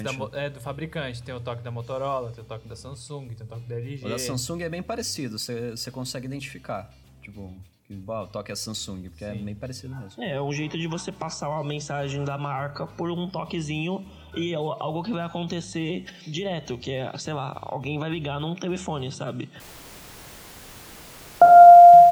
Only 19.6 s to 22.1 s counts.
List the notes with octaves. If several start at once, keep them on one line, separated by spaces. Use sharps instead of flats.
F5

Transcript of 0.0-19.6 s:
Da, é, do fabricante. Tem o toque da Motorola, tem o toque da Samsung, tem o toque da LG. O da Samsung é bem parecido, você consegue identificar. Tipo, que bom, o toque é Samsung, porque é Sim. é bem parecido mesmo. É, é um jeito de você passar uma mensagem da marca por um toquezinho e é algo que vai acontecer direto, que é, sei lá, alguém vai ligar num telefone, sabe?